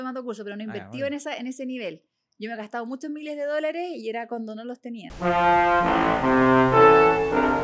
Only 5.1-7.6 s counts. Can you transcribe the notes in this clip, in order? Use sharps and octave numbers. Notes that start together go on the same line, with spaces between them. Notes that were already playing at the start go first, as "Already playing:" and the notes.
F3
A1
C3
E3 C#4 F#4 A4
A#1 C3 F3 C4 D4 A#4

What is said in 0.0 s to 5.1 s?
tomando curso, pero no ah, invertí en, esa, en ese nivel. Yo me he gastado muchos miles de dólares y era cuando no los tenía.